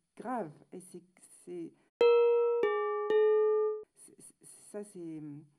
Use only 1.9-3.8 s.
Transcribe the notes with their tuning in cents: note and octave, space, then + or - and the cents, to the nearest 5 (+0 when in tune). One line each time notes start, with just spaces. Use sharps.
A#4 +25
G#4 +10
A4 -45